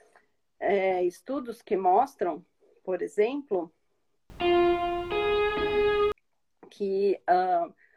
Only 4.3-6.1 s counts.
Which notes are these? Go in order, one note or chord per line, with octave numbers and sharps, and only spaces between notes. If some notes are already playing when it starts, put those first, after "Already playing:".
F4
G#4
G#4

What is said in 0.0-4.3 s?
é estudos que mostram, por exemplo,